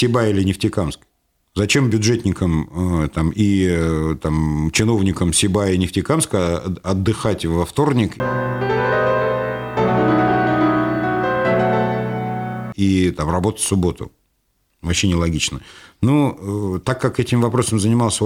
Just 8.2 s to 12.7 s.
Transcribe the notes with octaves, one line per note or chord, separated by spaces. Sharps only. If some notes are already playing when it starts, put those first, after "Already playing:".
Already playing: C2 B2 G3 B3 C5
G4
A4
B4
C5
D#5
C5
A4
C2 B2 F#3 A3 A4
F#4
D#4
E4
F#4
G4
F#4
D#4
E4
F#4
C5
C5
B2 F#3 A3 E5
F#5
A4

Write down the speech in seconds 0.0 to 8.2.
Сиба или Нефтекамск? Зачем бюджетникам э, там, и э, там, чиновникам Сиба и Нефтекамска отдыхать во вторник